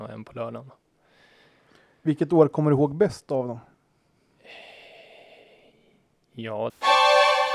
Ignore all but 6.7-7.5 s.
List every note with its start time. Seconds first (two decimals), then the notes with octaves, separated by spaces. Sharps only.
6.83 C5 D5 G5 A5 C#6